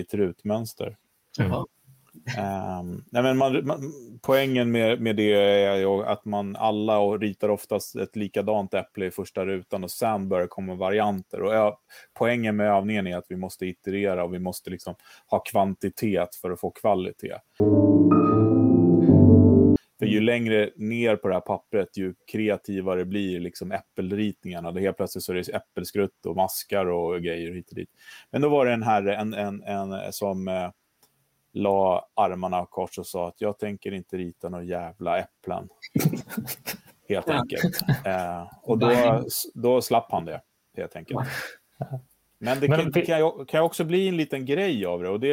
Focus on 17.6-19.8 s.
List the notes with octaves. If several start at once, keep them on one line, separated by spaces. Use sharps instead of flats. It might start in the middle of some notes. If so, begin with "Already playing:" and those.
Already playing: G#2 A3
D4
F3
A3 D#6
A2
C4
F3
E3
G1
A3
G2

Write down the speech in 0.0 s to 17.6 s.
ett rutmönster. Mm. Um, nej men man, man, poängen med, med det är att man alla ritar oftast ett likadant äpple i första rutan och sen börjar komma varianter. Och ja, poängen med övningen är att vi måste iterera och vi måste liksom ha kvantitet för att få kvalitet.